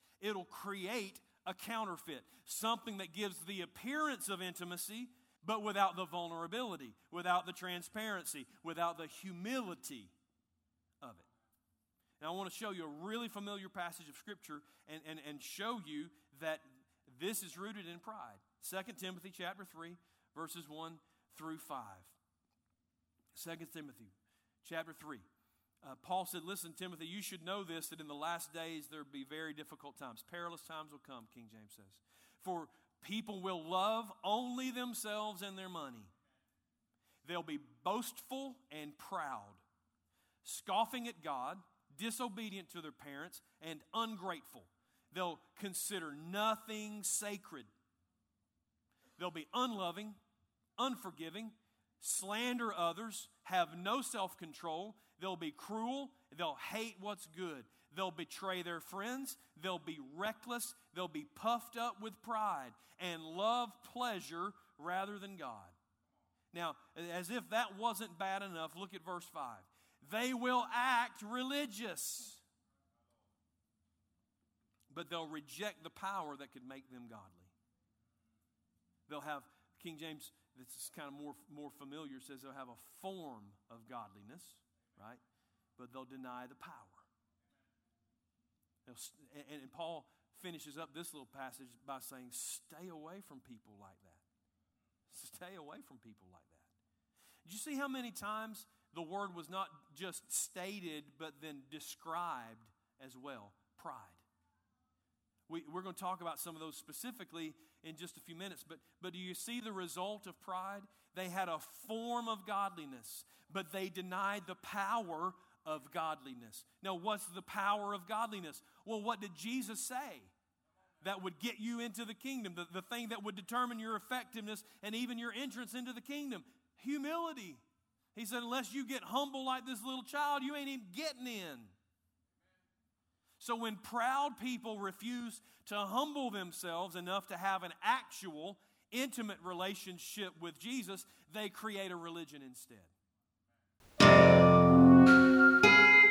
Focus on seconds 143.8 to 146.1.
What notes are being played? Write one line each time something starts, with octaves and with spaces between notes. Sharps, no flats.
G#1 F2 C3 D5 D6
C4 F#4
F6
G#4 B4